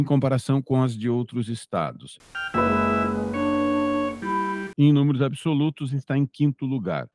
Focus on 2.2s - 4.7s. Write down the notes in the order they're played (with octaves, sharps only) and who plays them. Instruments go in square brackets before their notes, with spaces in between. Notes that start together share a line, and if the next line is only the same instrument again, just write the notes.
[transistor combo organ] G5 F6
[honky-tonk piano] F#1 B4 [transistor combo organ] E4 E5
[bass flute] G#3
[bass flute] D4 [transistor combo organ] C#5
[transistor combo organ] G3 [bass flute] E4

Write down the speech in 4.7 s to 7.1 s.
Em números absolutos, está em quinto lugar.